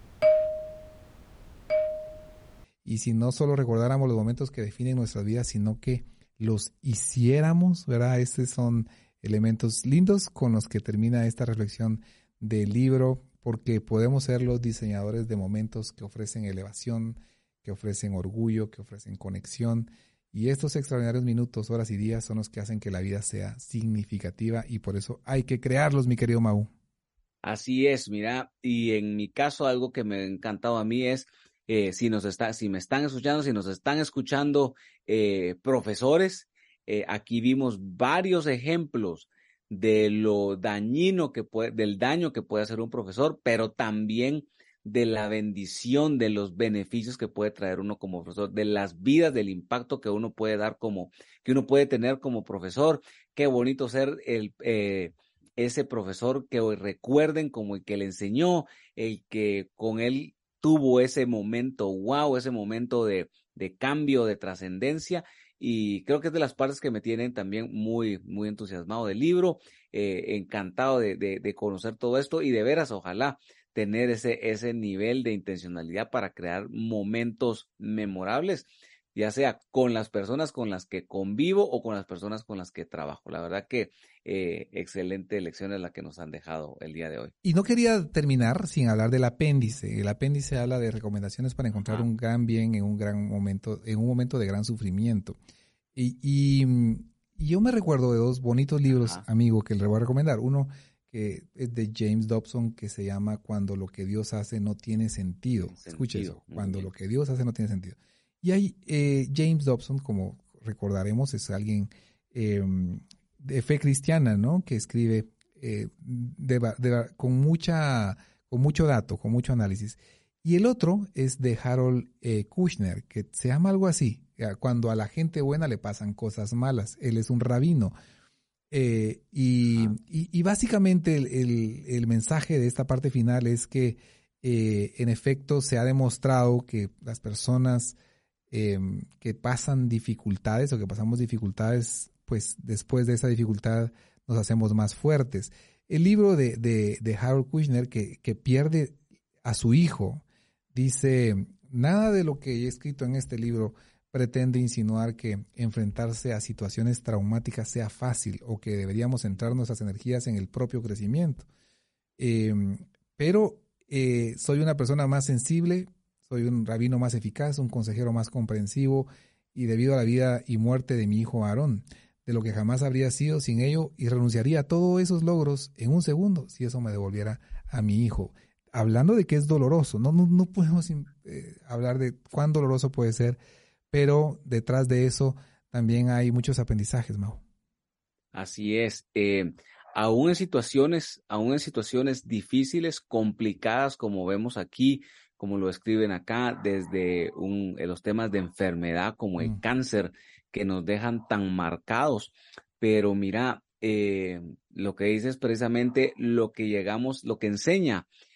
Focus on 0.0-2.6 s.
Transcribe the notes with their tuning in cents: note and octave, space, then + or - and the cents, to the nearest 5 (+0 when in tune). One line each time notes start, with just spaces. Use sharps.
D#5 +0
D#5 -5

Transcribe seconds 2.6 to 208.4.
y si no solo recordáramos los momentos que definen nuestra vida, sino que los hiciéramos, ¿verdad? Estos son elementos lindos con los que termina esta reflexión del libro porque podemos ser los diseñadores de momentos que ofrecen elevación, que ofrecen orgullo, que ofrecen conexión. Y estos extraordinarios minutos, horas y días son los que hacen que la vida sea significativa y por eso hay que crearlos, mi querido Mau. Así es, mira, y en mi caso algo que me ha encantado a mí es eh, si nos está, si me están escuchando, si nos están escuchando eh, profesores, eh, aquí vimos varios ejemplos de lo dañino que puede, del daño que puede hacer un profesor, pero también de la bendición, de los beneficios que puede traer uno como profesor, de las vidas, del impacto que uno puede dar como, que uno puede tener como profesor. Qué bonito ser el, eh, ese profesor que hoy recuerden como el que le enseñó, el que con él tuvo ese momento, wow, ese momento de, de cambio, de trascendencia y creo que es de las partes que me tienen también muy, muy entusiasmado del libro, eh, encantado de, de, conocer todo esto y de veras, ojalá tener ese, ese nivel de intencionalidad para crear momentos memorables, ya sea con las personas con las que convivo o con las personas con las que trabajo. La verdad que eh, excelente lección es la que nos han dejado el día de hoy. Y no quería terminar sin hablar del apéndice. El apéndice habla de recomendaciones para encontrar un gran bien en un gran momento, en un momento de gran sufrimiento. Y, y, yo me recuerdo de dos bonitos libros, amigo, que les voy a recomendar. Uno que es de James Dobson, que se llama Cuando lo que Dios hace no tiene sentido. Escuche eso, cuando lo que Dios hace no tiene sentido. Y hay eh, James Dobson, como recordaremos, es alguien em, de fe cristiana, ¿no? Que escribe eh, con mucha, con mucho dato, con mucho análisis. Y el otro es de Harold eh, Kushner, que se llama algo así, cuando a la gente buena le pasan cosas malas. Él es un rabino. y, y, básicamente el, el, mensaje de esta parte final es que en efecto se ha demostrado que las personas Em, que pasan dificultades o que pasamos dificultades, pues después de esa dificultad nos hacemos más fuertes. El libro de, de, Harold Kushner que, que pierde a su hijo dice, nada de lo que he escrito en este libro pretende insinuar que enfrentarse a situaciones traumáticas sea fácil o que deberíamos centrar nuestras energías en el propio crecimiento. Em, pero eh, soy una persona más sensible, soy un rabino más eficaz, un consejero más comprensivo y debido a la vida y muerte de mi hijo Aarón, de lo que jamás habría sido sin ello y renunciaría a todos esos logros en un segundo si eso me devolviera a mi hijo. Hablando de que es doloroso, no, no, podemos eh, hablar de cuán doloroso puede ser, pero detrás de eso también hay muchos aprendizajes, Mau. Así es. Eh, aún en situaciones, aún en situaciones difíciles, complicadas, como vemos aquí, como lo escriben acá, desde un, los temas de enfermedad como el mm. cáncer que nos dejan tan marcados. Pero mira, eh, lo que dice es precisamente lo que llegamos, lo que enseña